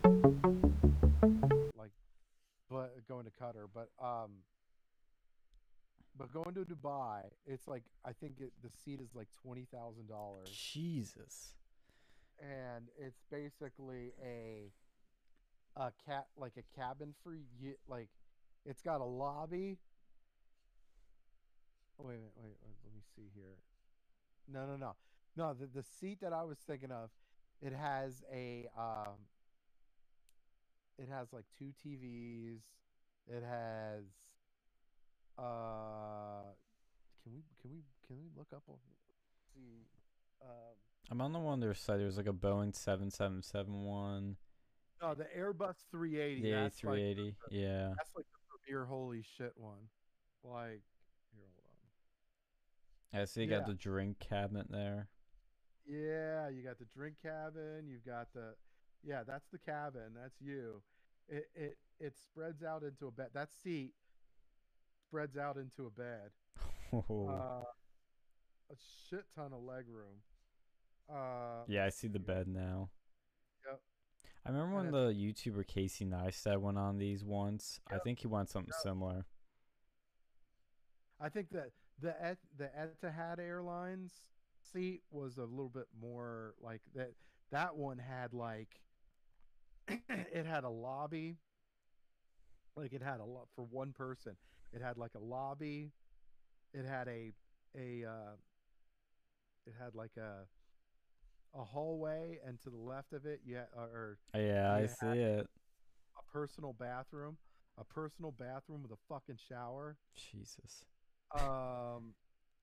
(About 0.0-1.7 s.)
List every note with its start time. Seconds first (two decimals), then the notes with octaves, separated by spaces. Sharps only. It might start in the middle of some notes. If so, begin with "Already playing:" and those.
0.04 F#3 A4
0.24 C#3
0.44 F#3
0.64 D2
0.83 D2
1.03 D2
1.23 A3
1.43 C#3
1.51 A4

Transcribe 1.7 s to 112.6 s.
like, but going to Qatar, but um, but going to Dubai, it's like I think it, the seat is like twenty thousand dollars. Jesus. And it's basically a a cat like a cabin for you like it's got a lobby. wait, wait, wait, wait, let me see here. No, no, no. No, the, the seat that I was thinking of, it has a um, it has like two TVs. It has Uh, can we can we can we look up on see? Um, I'm on the one their site. There's like a Boeing 777 one. no, the Airbus 380. The A380. yeah. that's like the premier holy shit one. Like here, hold on. I see you yeah. got the drink cabinet there. Yeah, you got the drink cabin. You've got the yeah, that's the cabin. That's you. It it it spreads out into a bed. That seat spreads out into a bed. Oh. Uh, a shit ton of leg room. Uh, yeah, I see the bed now. Yep. I remember when the YouTuber Casey Neistat went on these once. I think he went something Yep. similar. I think that the Et- the Etihad Airlines seat was a little bit more like that. That one had like it had a lobby, like it had a lot for one person. It had like a lobby. It had a a uh, it had like a a hallway, and to the left of it, yeah, or Yeah, I see it. a personal bathroom, a personal bathroom with a fucking shower. Jesus. um